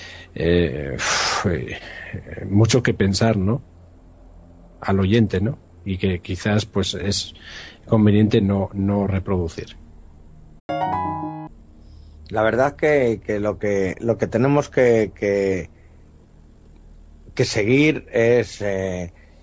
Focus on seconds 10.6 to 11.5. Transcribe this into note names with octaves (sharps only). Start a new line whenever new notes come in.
D#3 C#5 F5
F#5 A#5
F#2
G#5 B5
D#3
D#3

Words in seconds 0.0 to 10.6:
eh, mucho que pensar, ¿no? Al oyente, ¿no? y que quizás pues es conveniente no, no reproducir.